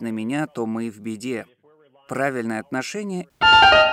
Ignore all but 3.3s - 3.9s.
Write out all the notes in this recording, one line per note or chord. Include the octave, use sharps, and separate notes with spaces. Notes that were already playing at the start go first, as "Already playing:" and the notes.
A5 F6
A5
G5
D#5